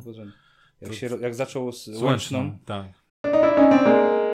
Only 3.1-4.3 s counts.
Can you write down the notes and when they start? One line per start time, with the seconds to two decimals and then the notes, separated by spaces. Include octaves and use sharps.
3.24 D4
3.33 D#4
3.43 D4 E4
3.57 C#4 D#4
3.71 C4 D4
3.85 G#3 A#3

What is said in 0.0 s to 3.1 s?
pod rząd. Jak, To- się, jak zaczął z z łączną, tak.